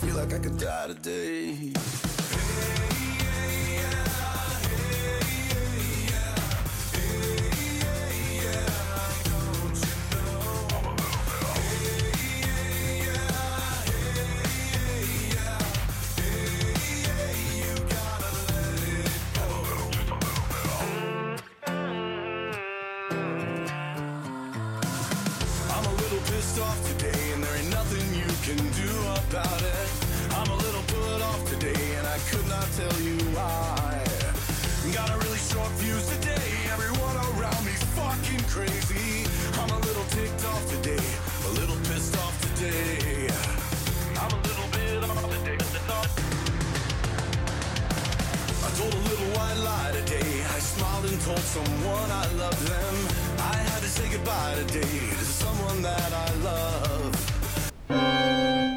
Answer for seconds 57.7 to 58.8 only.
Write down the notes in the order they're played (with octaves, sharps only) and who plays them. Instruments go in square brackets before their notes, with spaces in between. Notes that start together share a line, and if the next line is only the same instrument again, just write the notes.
[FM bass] C#3 [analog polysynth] C4 [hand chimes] B4 D5 G6 [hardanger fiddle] C#5 G5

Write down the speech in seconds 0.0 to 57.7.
Feel like I could die today. Tell you why. Got a really short fuse today, everyone around me's fucking crazy. I'm a little ticked off today, a little pissed off today. I'm a little bit off today. I told a little white lie today. I smiled and told someone I loved them. I had to say goodbye today to someone that I love.